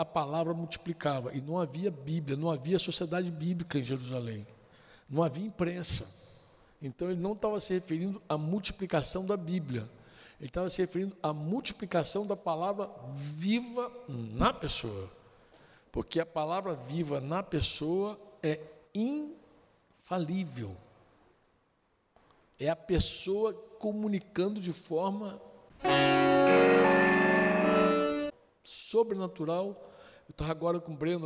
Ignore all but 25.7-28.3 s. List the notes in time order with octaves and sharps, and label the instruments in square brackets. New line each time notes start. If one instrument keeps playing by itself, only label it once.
[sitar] C#3 F#4 [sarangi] C#4 [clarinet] E4
[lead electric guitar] F#3 G#3 [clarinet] A#4
[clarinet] A5
[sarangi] D4 [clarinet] A4